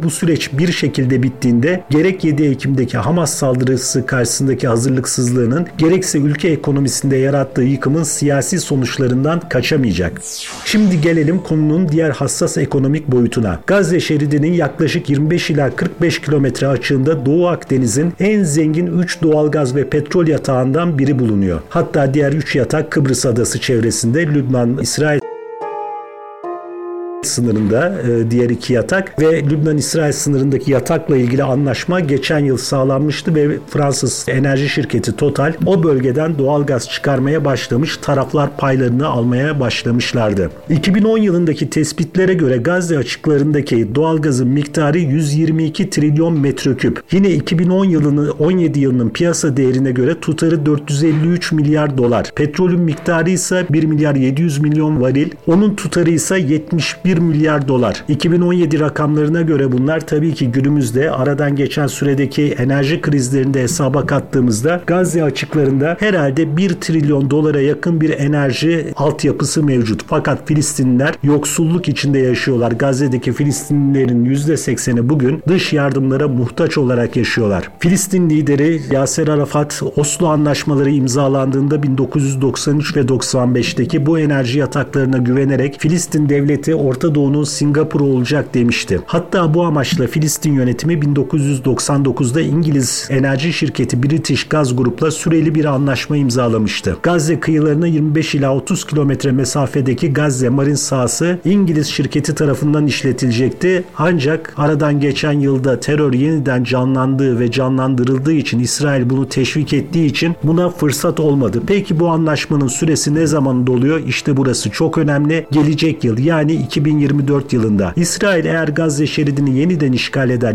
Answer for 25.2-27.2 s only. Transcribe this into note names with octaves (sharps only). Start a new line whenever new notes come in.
A4 A#4
G#4 D5 G#5
F4 D#5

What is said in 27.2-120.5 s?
sınırında e, diğer 2 yatak ve Lübnan-İsrail sınırındaki yatakla ilgili anlaşma geçen yıl sağlanmıştı ve Fransız enerji şirketi Total o bölgeden doğalgaz çıkarmaya başlamış taraflar paylarını almaya başlamışlardı. 2010 yılındaki tespitlere göre Gazze açıklarındaki doğalgazın miktarı 122 trilyon metreküp. Yine 2010 yılını 17 yılının piyasa değerine göre tutarı 453 milyar dolar. Petrolün miktarı ise 1 milyar 700 milyon varil. Onun tutarı ise 71 milyar dolar. 2017 rakamlarına göre bunlar tabii ki günümüzde aradan geçen süredeki enerji krizlerinde hesaba kattığımızda Gazze açıklarında herhalde 1 trilyon dolara yakın bir enerji altyapısı mevcut. Fakat Filistinliler yoksulluk içinde yaşıyorlar. Gazze'deki Filistinlilerin %80'i bugün dış yardımlara muhtaç olarak yaşıyorlar. Filistin lideri Yaser Arafat Oslo anlaşmaları imzalandığında 1993 ve 95'teki bu enerji yataklarına güvenerek Filistin devleti Orta Doğu'nun Singapur'u olacak demişti. Hatta bu amaçla Filistin yönetimi 1999'da İngiliz enerji şirketi British Gaz Group'la süreli bir anlaşma imzalamıştı. Gazze kıyılarına 25 ila 30 kilometre mesafedeki Gazze marin sahası İngiliz şirketi tarafından işletilecekti. Ancak aradan geçen yılda terör yeniden canlandığı ve canlandırıldığı için İsrail bunu teşvik ettiği için buna fırsat olmadı. Peki bu anlaşmanın süresi ne zaman doluyor? İşte burası çok önemli. Gelecek yıl yani 2024 yılında İsrail eğer Gazze şeridini yeniden işgal eder